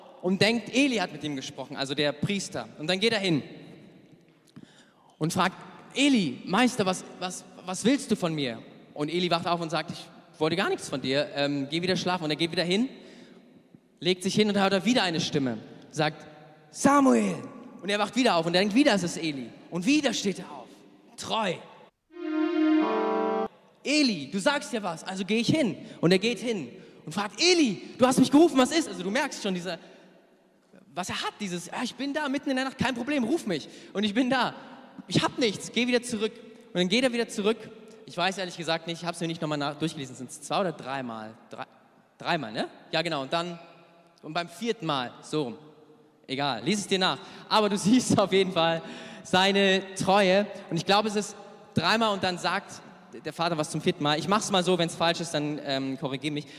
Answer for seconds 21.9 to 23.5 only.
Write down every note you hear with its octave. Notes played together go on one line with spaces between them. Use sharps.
D#4 F4
G3 A3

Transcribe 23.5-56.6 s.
Eli, du sagst ja was, also gehe ich hin. Und er geht hin und fragt, Eli, du hast mich gerufen, was ist? Also du merkst schon dieser, was er hat, dieses, ah, ich bin da mitten in der Nacht, kein Problem, ruf mich. Und ich bin da. Ich hab nichts, geh wieder zurück. Und dann geht er wieder zurück. Ich weiß ehrlich gesagt nicht, ich habe es mir nicht nochmal durchgelesen, sind es zwei oder dreimal? Drei, dreimal, ne? Ja, genau. Und dann, und beim vierten Mal, so rum. Egal, lies es dir nach. Aber du siehst auf jeden Fall seine Treue. Und ich glaube, es ist dreimal und dann sagt der Vater was zum vierten Mal. Ich mach's mal so, wenn es falsch ist, dann ähm, korrigiere mich.